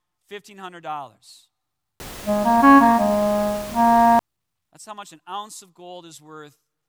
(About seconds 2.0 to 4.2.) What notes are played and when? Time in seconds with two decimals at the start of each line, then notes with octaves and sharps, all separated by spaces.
2.25 G#3
2.44 A#3
2.62 C#4
2.80 A#3
2.99 G#3
3.72 A#3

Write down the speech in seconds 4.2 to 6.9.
That's how much an ounce of gold is worth